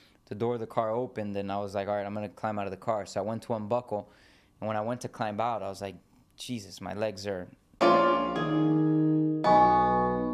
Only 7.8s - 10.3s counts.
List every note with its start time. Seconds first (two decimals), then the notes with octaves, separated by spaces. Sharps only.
7.81 A#1 C#4 F4 D5
8.36 D#3 G#4
9.44 B1 B3 D#5 G#5 C#6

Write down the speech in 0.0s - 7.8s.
The door of the car opened, and I was like, "All right, I'm gonna climb out of the car." So I went to unbuckle, and when I went to climb out, I was like, "Jesus, my legs are